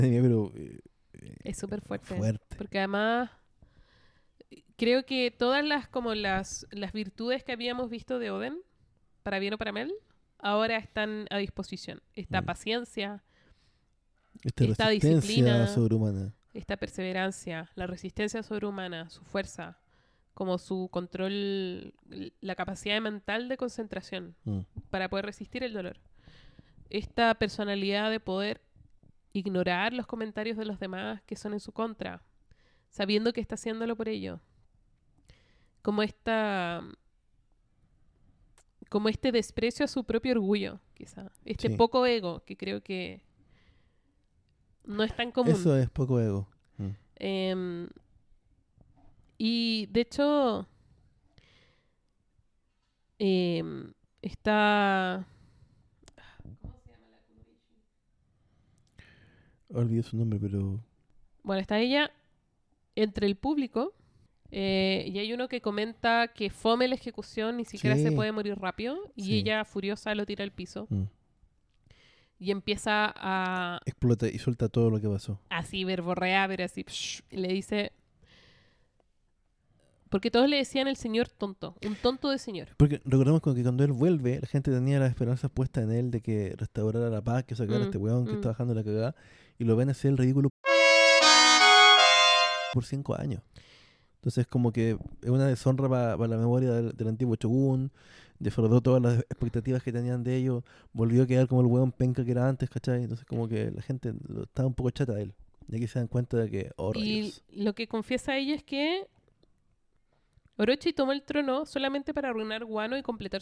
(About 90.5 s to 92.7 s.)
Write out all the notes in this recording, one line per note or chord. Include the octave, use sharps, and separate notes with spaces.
E4 C#5
B3 D#4
G#4 F#5 C#6
C5 D#5 F5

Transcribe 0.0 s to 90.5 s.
anime, pero eh, eh, Es súper fuerte. fuerte. Porque además creo que todas las como las, las virtudes que habíamos visto de Oden, para bien o para mal, ahora están a disposición. Esta Mm. paciencia, Esta, disciplina. sobrehumana. esta perseverancia, la resistencia sobrehumana, su fuerza, como su control, la capacidad mental de concentración. Mm. para poder resistir el dolor. Esta personalidad de poder ignorar los comentarios de los demás que son en su contra, sabiendo que está haciéndolo por ello. Como esta como este desprecio a su propio orgullo, quizá. Este Sí. poco ego que creo que no es tan común. Eso es poco ego. Mm. Em, y de hecho, em, está. Olvidé su nombre, pero. Bueno, está ella entre el público. eh, y hay uno que comenta que fome la ejecución, ni siquiera se puede morir rápido. Y Sí. ella, furiosa, lo tira al piso. mm, Y empieza a Explota y suelta todo lo que pasó. así verborrea, pero así. psh, y le dice. Porque todos le decían el señor tonto. Un tonto de señor. Porque recordemos que cuando él vuelve, la gente tenía las esperanzas puestas en él de que restaurara la paz, que sacara a Mm, este weón que mm. está bajando la cagada, y lo ven hacer el ridículo